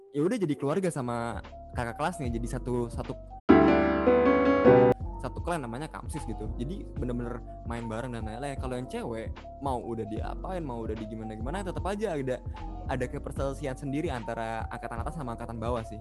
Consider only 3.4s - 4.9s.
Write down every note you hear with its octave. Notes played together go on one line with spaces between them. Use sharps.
D2 D3 G3 E4
D4
B3
C#4
C#4
C#2 B2 G3 B3